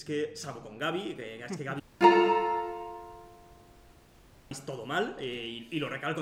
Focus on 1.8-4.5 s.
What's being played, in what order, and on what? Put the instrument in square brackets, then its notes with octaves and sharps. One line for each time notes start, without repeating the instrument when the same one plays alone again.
[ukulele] F4 A4 A#5